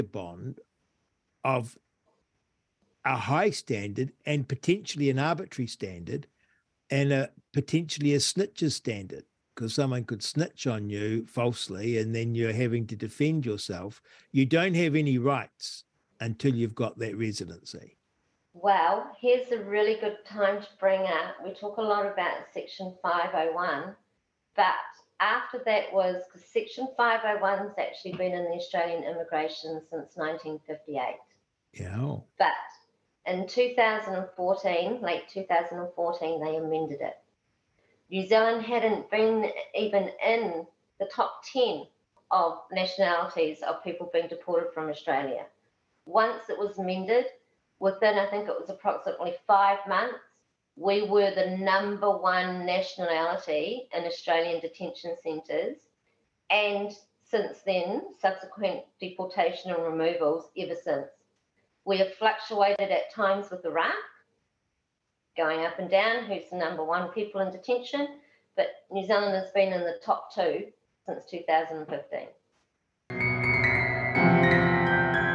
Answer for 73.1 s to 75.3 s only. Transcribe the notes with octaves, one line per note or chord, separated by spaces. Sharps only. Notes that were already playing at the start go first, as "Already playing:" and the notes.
Already playing: B2 F#3 C7
C#7
C#7
C7
B6
C7
E2 C3 F3 C#7
A#6
B6
G6
G#6